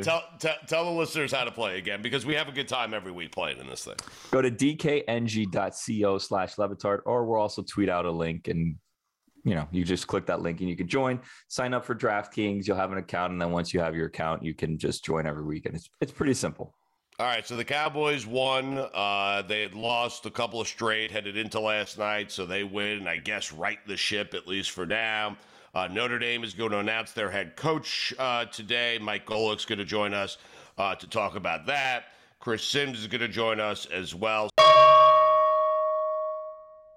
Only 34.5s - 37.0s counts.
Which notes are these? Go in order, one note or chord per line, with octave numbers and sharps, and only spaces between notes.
D#5 C#6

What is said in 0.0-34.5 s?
tell, tell tell the listeners how to play again because we have a good time every week playing in this thing. Go to dkng.co slash lebatard, or we'll also tweet out a link and you know, you just click that link and you can join, sign up for DraftKings. You'll have an account, and then once you have your account, you can just join every week, and it's it's pretty simple. All right, so the Cowboys won. Uh, they had lost a couple of straight headed into last night, so they win, and I guess right the ship at least for now. Uh, Notre Dame is going to announce their head coach uh, today. Mike Golic's going to join us uh, to talk about that. Chris Simms is going to join us as well.